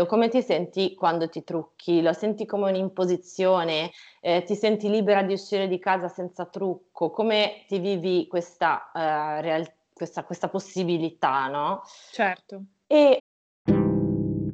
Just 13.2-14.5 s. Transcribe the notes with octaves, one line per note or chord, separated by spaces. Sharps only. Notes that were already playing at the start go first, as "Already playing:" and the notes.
C#2 G#2 E3 G3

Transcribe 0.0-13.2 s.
come ti senti quando ti trucchi, lo senti come un'imposizione, eh, ti senti libera di uscire di casa senza trucco, come ti vivi questa, uh, real- questa, questa possibilità, no? Certo. E